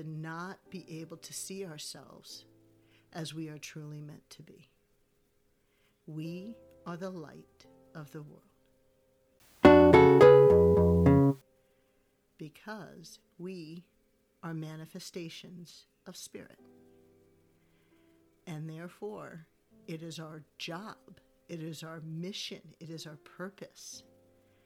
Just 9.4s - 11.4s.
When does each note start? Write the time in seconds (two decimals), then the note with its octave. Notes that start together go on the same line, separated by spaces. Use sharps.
9.65 F2 D4 F#4
9.93 C#3 F#4 A4
10.21 C#3 G#4 B4
10.50 F2
10.77 F2
11.06 C#3